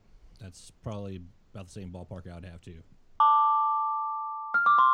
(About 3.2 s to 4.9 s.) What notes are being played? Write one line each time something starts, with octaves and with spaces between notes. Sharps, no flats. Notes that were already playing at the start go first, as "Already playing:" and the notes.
Already playing: A5 D6
F6
D6
C6